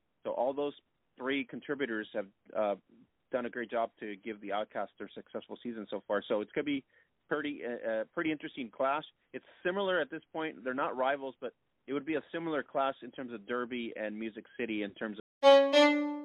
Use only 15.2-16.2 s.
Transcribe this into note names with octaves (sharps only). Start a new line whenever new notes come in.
C#4
D4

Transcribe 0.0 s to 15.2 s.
So all those three contributors have uh, done a great job to give the Outcast their successful season so far. So it's going to be pretty uh, uh, pretty interesting clash. It's similar at this point. They're not rivals, but it would be a similar clash in terms of Derby and Music City in terms